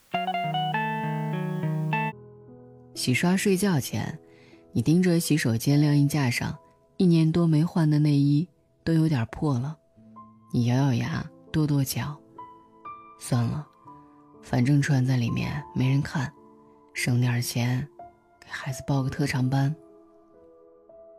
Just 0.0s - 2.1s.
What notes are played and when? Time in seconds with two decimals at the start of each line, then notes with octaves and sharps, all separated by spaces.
0.14 F#3 F5
0.27 F#5
0.34 F5
0.44 D#3
0.54 F#5
0.74 A3 A5
1.03 D#3
1.33 F#3
1.63 D#3
1.93 A3 A5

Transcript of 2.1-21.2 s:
洗刷睡觉前，你盯着洗手间晾衣架上一年多没换的内衣都有点破了，你咬咬牙，跺跺脚，算了，反正穿在里面没人看，省点钱，给孩子报个特长班。